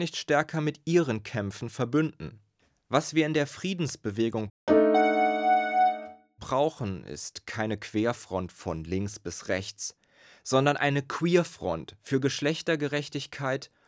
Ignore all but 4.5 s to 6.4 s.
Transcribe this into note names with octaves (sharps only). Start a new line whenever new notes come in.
A3 D4 D#4
F#5